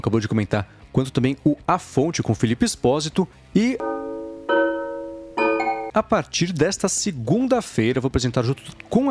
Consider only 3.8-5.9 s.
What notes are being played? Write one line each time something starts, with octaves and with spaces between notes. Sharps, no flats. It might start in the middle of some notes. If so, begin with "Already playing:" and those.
Already playing: C#4 E4 A4 C#5
E4 A#4 C#5
E4 A4 C#5 A5
G5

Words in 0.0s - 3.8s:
acabou de comentar, quanto também o A Fonte com Felipe Espósito. E